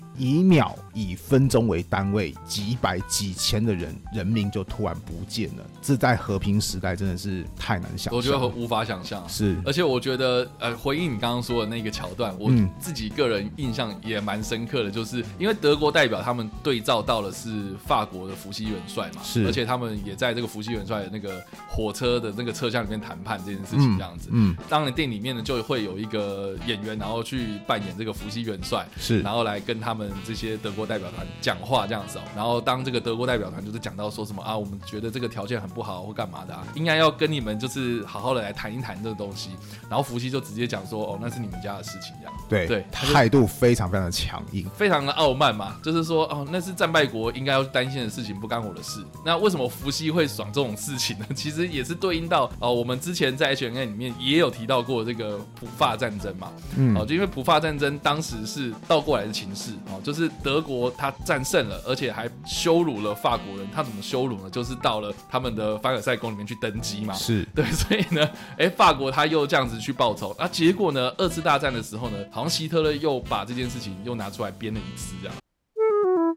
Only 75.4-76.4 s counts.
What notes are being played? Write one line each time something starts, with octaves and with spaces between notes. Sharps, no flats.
A4
G#4
F#4
E4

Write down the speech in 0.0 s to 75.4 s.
以秒、以分钟为单位，几百、几千的人人民就突然不见了。这在和平时代真的是太难想象，我觉得无法想象。是，而且我觉得，呃，回应你刚刚说的那个桥段，我自己个人印象也蛮深刻的，就是因为德国代表他们对照到的是法国的伏羲元帅嘛，是，而且他们也在这个伏羲元帅的那个火车的那个车厢里面谈判这件事情，这样子。嗯，当然电影里面呢就会有一个演员，然后去扮演这个伏羲元帅，是，然后来跟他们。们这些德国代表团讲话这样子哦。然后当这个德国代表团就是讲到说什么啊，我们觉得这个条件很不好或干嘛的啊，应该要跟你们就是好好的来谈一谈这个东西。然后伏羲就直接讲说，哦，那是你们家的事情这样。对对，态度非常非常的强硬，非常的傲慢嘛，就是说哦，那是战败国应该要担心的事情，不干我的事。那为什么伏羲会爽这种事情呢？其实也是对应到哦，我们之前在 H&M 里面也有提到过这个普法战争嘛。嗯，哦，就因为普法战争当时是倒过来的情势哦，就是德国他战胜了，而且还羞辱了法国人。他怎么羞辱呢？就是到了他们的凡尔赛宫里面去登基嘛。是对，所以呢， 哎，法国他又这样子去报仇。那结果呢，二次大战的时候呢，好像希特勒又把这件事情又拿出来编了一次，这样。